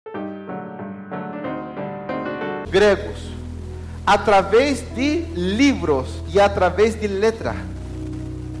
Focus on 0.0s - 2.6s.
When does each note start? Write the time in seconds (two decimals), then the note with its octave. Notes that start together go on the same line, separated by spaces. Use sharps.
0.06 A4
0.14 G2 D#4 G4
0.47 D3 F#3 A3
0.79 G2
1.11 D3 F#3 A3
1.33 D4
1.44 D2 C4 D#4
1.77 D3 G3 D4
2.09 D2 C4 D#4
2.25 D4 F#4
2.41 D3 G3 F#4 A4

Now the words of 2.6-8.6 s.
gregos? Através de livros e através de letra.